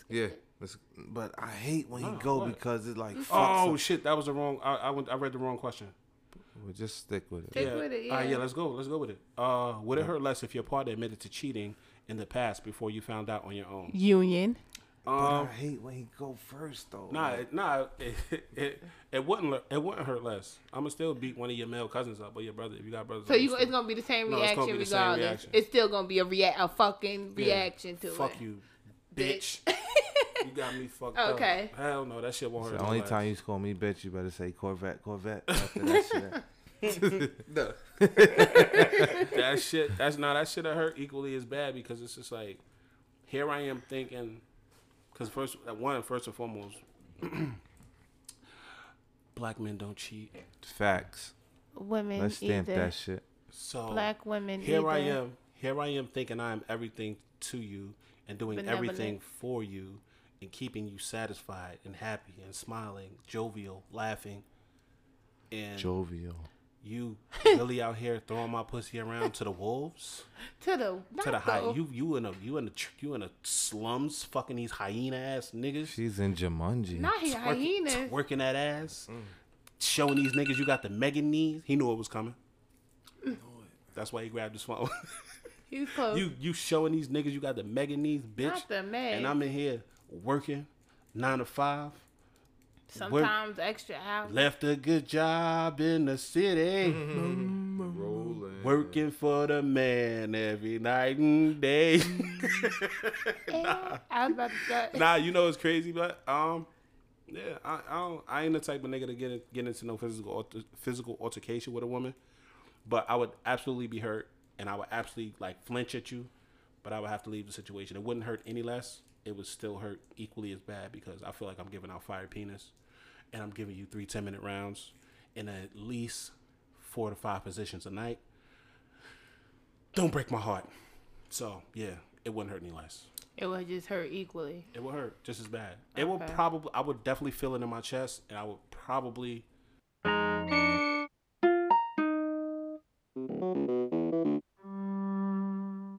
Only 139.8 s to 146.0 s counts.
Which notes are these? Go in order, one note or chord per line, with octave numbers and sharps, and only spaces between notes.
F2 G#3 D#4 A#5
D4 C#7
F4
A#5
D#4
C3
D1
F#3
C#2
B2
E2
E3
D2
G3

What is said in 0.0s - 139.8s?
Yeah. Let's, but I hate when No, you go what? because it's like, Oh up. shit, that was the wrong. I I, went, I read the wrong question. Well, just stick with it. Stick yeah. with it, All right, yeah. yeah. Let's go. Let's go with it. Uh, would it hurt less if your partner admitted to cheating in the past before you found out on your own? Union. But I Um, hate when he go first though. nah, Like, it, nah. It, it, it wouldn't. It wouldn't hurt less. I'm gonna still beat one of your male cousins up, or your brother if you got brothers. So you, it's gonna be the same No, it's reaction be the same regardless. reaction. It's still gonna be a react, a fucking Yeah. reaction to Fuck it. Fuck you, bitch. you got me fucked up. Okay. up. Hell no, that shit won't hurt. the only less. time you call me bitch, you better say Corvette, Corvette. After that shit. the that shit that's not that shit hurt equally as bad because it's just like here I am thinking because first uh, one first and foremost black men don't cheat Facts. Women Let's stamp either. that shit. so Black women here I am here I am thinking I am everything to you and doing Benevolent. everything for you and keeping you satisfied and happy and smiling jovial laughing and Jovial. You really out here throwing my pussy around to the wolves, To the not to the high. You you in a you in the tr- you in the slums, fucking these hyena ass niggas. She's in Jumanji. not he hyenas. working that ass, mm. showing these niggas you got the Megan knees. He knew it was coming. Mm. That's why he grabbed his phone. He was close. you you showing these niggas you got the Megan knees, bitch. Not the Meg. And I'm in here working nine to five. Sometimes extra hours. Left a good job in the city, Rolling. working for the man every night and day. I was about to say. nah, you know it's crazy, but um, yeah, I I, don't, I ain't the type of nigga to get get into no physical alter, physical altercation with a woman, but I would absolutely be hurt, and I would absolutely like flinch at you, but I would have to leave the situation. It wouldn't hurt any less. It would still hurt equally as bad because I feel like I'm giving out fire penis, and I'm giving you three 10 minute rounds in at least four to five positions a night. Don't break my heart. So yeah, it wouldn't hurt any less. It would just hurt equally. It would hurt just as bad. It would probably. I would definitely feel it in my chest, and I would probably,